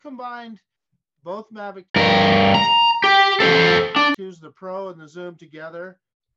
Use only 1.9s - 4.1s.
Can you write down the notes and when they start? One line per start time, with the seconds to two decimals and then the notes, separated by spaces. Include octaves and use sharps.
1.96 G2 A#4
2.55 A#5
3.04 G4
3.40 A4 C5
3.96 D4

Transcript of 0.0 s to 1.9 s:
combined both Mavic